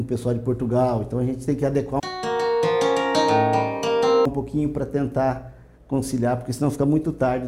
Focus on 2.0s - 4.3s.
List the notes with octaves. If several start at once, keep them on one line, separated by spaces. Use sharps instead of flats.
F#4
A#3
F#4
F3
C#4
A#4
D#4
A2
G3
A#3
C4